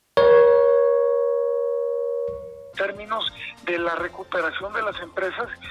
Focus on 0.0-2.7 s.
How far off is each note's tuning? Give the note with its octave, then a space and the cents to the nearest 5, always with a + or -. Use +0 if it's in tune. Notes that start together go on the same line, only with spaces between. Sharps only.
A#4 +40 C#5 +0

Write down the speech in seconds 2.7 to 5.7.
términos de la recuperación de las empresas